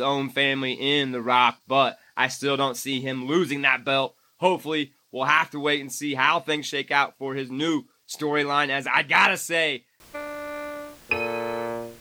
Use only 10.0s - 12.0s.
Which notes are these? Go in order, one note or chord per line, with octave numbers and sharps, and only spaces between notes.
D4
A#2 A4 D#7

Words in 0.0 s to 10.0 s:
own family in The Rock, but I still don't see him losing that belt. Hopefully, we'll have to wait and see how things shake out for his new storyline. As I gotta say,